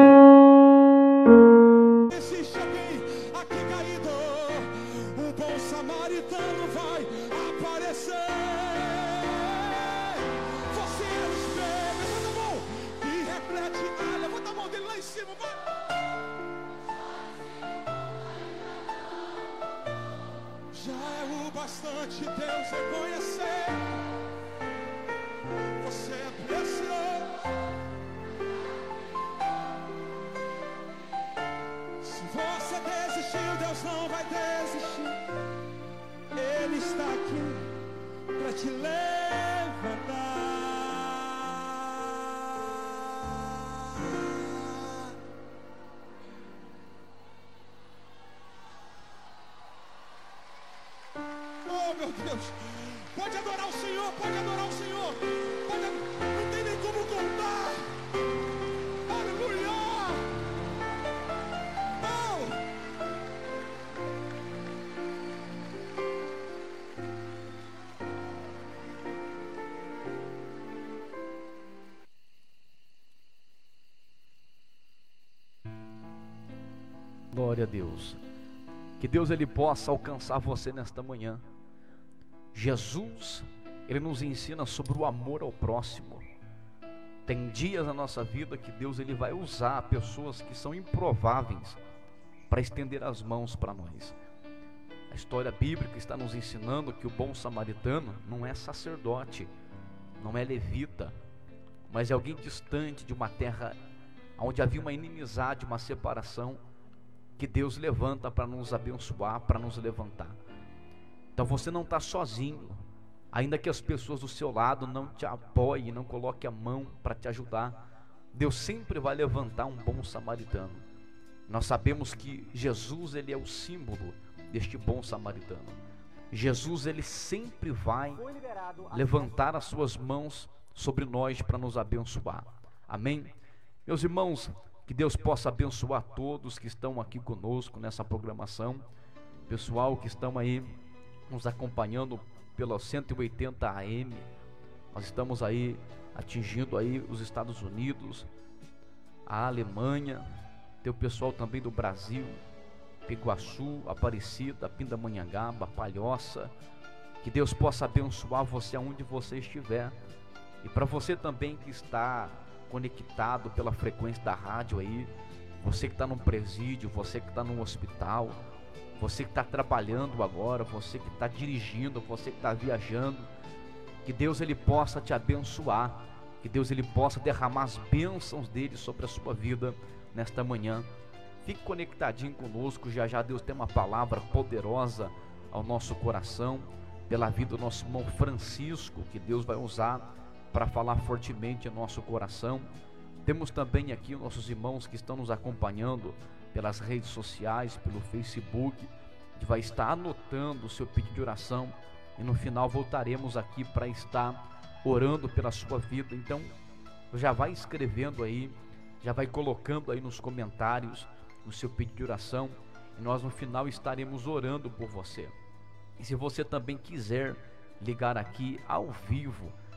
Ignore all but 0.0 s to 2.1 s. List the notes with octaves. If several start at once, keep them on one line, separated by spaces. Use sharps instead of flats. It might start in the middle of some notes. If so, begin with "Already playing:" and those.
Already playing: C#4
A#3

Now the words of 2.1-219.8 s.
existe alguém aqui caído. O bom samaritano vai aparecer. Você é o espelho. Levanta a mão e reflete. Ah, levanta a mão dele lá em cima. Vai. Já é o bastante Deus reconhecer. Você é precioso. Se você desistiu, Deus não vai desistir. Ele está aqui para te levantar. Oh, meu Deus. Pode adorar o Senhor, pode adorar o Senhor. Pode, não tem nem como contar. Aleluia. Glória a Deus. Que Deus ele possa alcançar você nesta manhã. Jesus, ele nos ensina sobre o amor ao próximo. Tem dias na nossa vida que Deus ele vai usar pessoas que são improváveis para estender as mãos para nós. A história bíblica está nos ensinando que o bom samaritano não é sacerdote, não é levita, mas é alguém distante de uma terra onde havia uma inimizade, uma separação que Deus levanta para nos abençoar, para nos levantar. Então você não está sozinho, ainda que as pessoas do seu lado não te apoiem, não coloquem a mão para te ajudar. Deus sempre vai levantar um bom samaritano. Nós sabemos que Jesus ele é o símbolo deste bom samaritano. Jesus ele sempre vai levantar as suas mãos sobre nós para nos abençoar. Amém. Meus irmãos, que Deus possa abençoar todos que estão aqui conosco nessa programação. Pessoal que estão aí nos acompanhando pela 180 AM. Nós estamos aí atingindo aí os Estados Unidos, a Alemanha, tem o pessoal também do Brasil, Piguaçu, Aparecida, Pindamonhangaba, Palhoça. Que Deus possa abençoar você aonde você estiver. E para você também que está conectado pela frequência da rádio aí, você que está num presídio, você que está num hospital, você que está trabalhando agora, você que está dirigindo, você que está viajando, que Deus ele possa te abençoar, que Deus ele possa derramar as bênçãos dele sobre a sua vida nesta manhã. Fique conectadinho conosco, já já Deus tem uma palavra poderosa ao nosso coração, pela vida do nosso irmão Francisco, que Deus vai usar para falar fortemente em nosso coração. Temos também aqui nossos irmãos que estão nos acompanhando pelas redes sociais, pelo Facebook, que vai estar anotando o seu pedido de oração e no final voltaremos aqui para estar orando pela sua vida. Então, já vai escrevendo aí, já vai colocando aí nos comentários o seu pedido de oração e nós no final estaremos orando por você. E se você também quiser ligar aqui ao vivo,